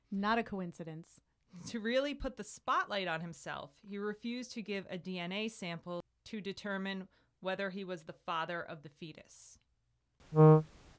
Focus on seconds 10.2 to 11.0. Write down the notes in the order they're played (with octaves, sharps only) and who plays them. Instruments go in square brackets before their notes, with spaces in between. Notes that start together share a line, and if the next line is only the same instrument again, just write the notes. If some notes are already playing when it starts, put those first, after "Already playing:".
[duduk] D#3